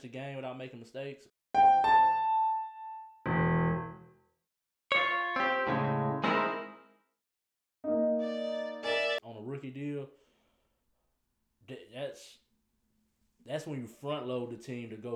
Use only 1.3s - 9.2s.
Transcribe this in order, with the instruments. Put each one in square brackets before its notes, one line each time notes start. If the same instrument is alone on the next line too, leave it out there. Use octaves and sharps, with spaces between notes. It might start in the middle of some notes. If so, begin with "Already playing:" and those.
[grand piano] G5
A5
E1
[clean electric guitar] F4 C#5
C4 G4
A2 C#3 G#3
G#3 C4 D#4 E4 A4 A#4
[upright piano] A#3 D#4
[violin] D5
[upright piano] A#4 G#5 [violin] D5 E5